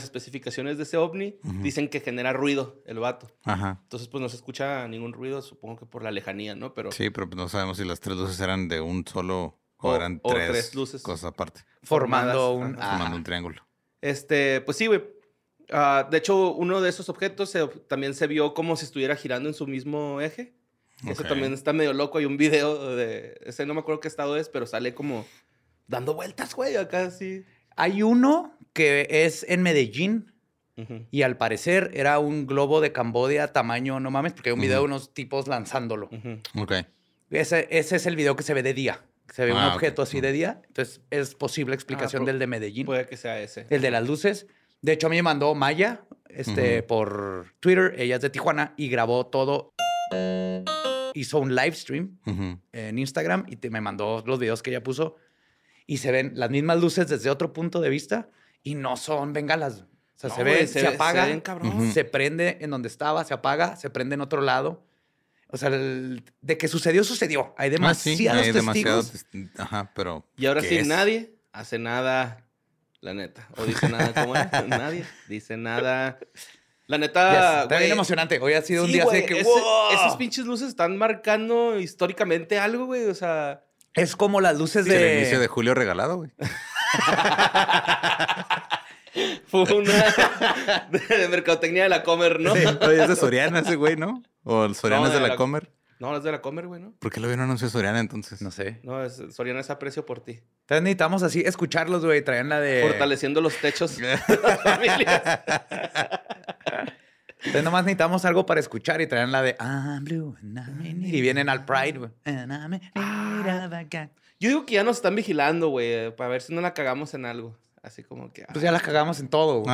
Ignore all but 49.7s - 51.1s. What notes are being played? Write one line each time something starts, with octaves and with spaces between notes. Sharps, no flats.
F5
F#2
D#4
C4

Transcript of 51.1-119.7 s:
Hizo un live stream en Instagram y te- me mandó los videos que ella puso. Y se ven las mismas luces desde otro punto de vista y no son bengalas. O sea, No, se ve, se, apaga, se ven cabrón. se prende en donde estaba, se apaga, se prende en otro lado. O sea, el- de que sucedió, sucedió. Hay Ah, sí, demasiados hay testigos. demasiados testi- Ajá, pero. Y ahora ¿qué sí, es? nadie hace nada, la neta. O dice nada, ¿cómo es? Nadie dice nada. La neta, está, está bien emocionante. Hoy ha sido un sí, día güey, así que ese- ¡wow! Esas pinches luces están marcando históricamente algo, güey. O sea, Es como las luces Es el de... inicio de julio regalado, güey. fue una de mercadotecnia de la Comer, ¿no? Sí, oye, es de Soriana ese güey, ¿no? O el Soriana No, es de de la, la- Comer. No, es de la Comer, güey, ¿no? ¿Por qué lo vieron anuncio Soriana entonces? No sé. No, es, Soriana es aprecio por ti. Entonces necesitamos así escucharlos, güey. Traían la de... Fortaleciendo los techos de las familias. Entonces nomás necesitamos algo para escuchar y traían la de I'm blue and I'm in it", Y vienen al Pride, güey. And I'm in need of a gang. Yo digo que ya nos están vigilando, güey, para ver si no la cagamos en algo. Así como que. ah, Pues ya las cagamos en todo, güey.